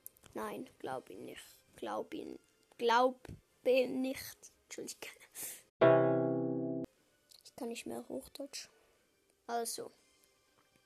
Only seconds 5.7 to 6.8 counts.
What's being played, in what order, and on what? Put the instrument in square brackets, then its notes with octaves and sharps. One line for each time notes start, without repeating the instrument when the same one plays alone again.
[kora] C3 E3 C#4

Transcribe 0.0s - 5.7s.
Nein, glaube ich nicht. Glaube ich, glaube nicht. Entschuldigung.